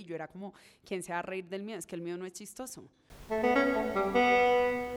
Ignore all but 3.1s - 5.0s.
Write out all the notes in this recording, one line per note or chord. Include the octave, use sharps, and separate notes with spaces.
A3
B3
C#4
A3
G3
B3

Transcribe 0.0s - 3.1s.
Yo era como, ¿quién se va a reír del mío? Es que el mío no es chistoso.